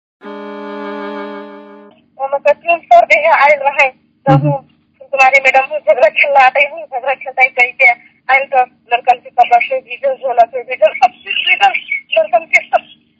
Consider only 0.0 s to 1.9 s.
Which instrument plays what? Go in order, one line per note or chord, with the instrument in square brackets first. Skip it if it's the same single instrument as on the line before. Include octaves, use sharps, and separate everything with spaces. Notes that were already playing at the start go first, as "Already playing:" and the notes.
[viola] G#3 D4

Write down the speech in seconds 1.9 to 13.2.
मतलब तीन सौ दे आयल रहे तो हम्म। हूँ तुम्हारे मैडम हूँ झगड़ा खेलना आते हूँ झगड़ा खेलता ही कही के आयल तो लड़कन के कपड़ा से भीजल झोला से भीजल सब चीज़ लड़कन के सब